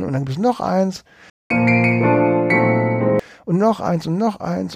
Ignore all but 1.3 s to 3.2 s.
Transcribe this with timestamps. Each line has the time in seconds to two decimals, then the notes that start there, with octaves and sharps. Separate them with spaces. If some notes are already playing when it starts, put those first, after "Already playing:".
1.50 A#2 F3 A#3 C#7 D#7
1.67 C7 D7
1.84 C#7 D#7
2.01 F3 A3 D4 F4
2.50 A#2 F#3 A3 C4 D#4 B6 C#7
3.01 E3 G#3 C4 D#4